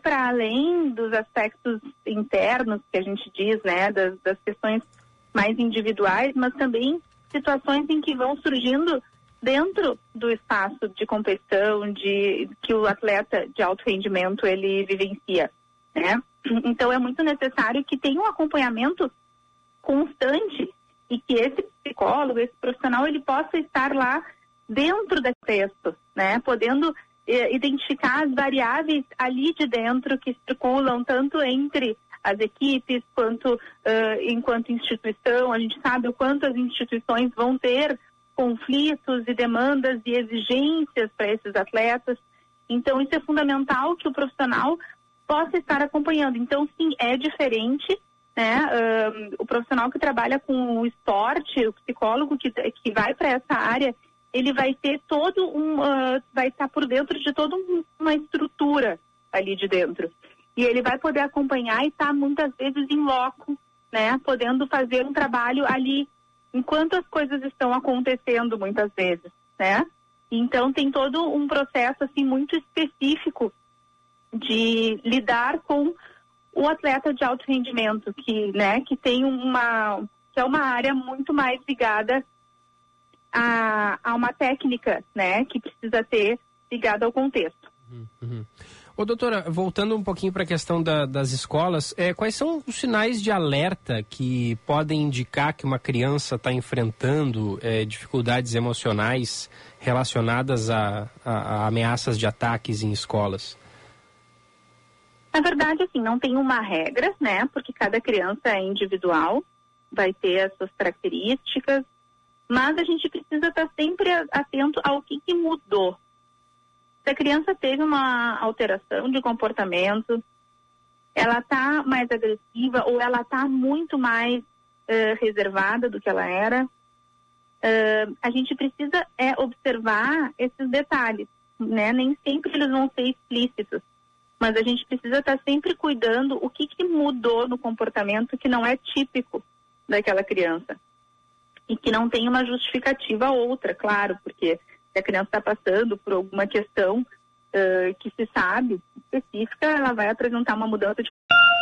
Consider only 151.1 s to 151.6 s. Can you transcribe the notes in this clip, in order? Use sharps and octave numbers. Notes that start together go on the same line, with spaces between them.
F5